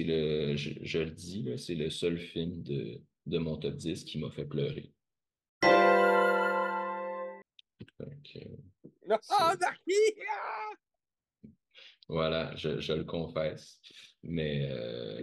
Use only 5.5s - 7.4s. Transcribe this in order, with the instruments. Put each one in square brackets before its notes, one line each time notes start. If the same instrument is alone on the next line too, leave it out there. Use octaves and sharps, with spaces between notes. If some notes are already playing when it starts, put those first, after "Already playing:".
[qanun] G3 F4 B4 [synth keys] C5 A5 [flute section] B5 F6 [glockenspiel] B6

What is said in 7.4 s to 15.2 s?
Donc, euh! Voilà, je, je le confesse. Mais euh,